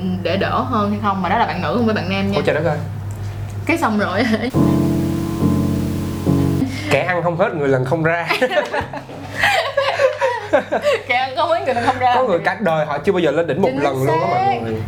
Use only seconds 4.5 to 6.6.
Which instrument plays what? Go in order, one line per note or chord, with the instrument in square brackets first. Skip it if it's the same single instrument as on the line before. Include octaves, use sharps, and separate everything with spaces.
[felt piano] F#2 C#3 E3 A3 D4
F#2 C#3 E3 A3 D4
F#2 C#3 E3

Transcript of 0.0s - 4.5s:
để đỡ hơn hay không? Mà đó là bạn nữ không phải bạn nam nha. Ôi trời đất ơi. Cái xong rồi.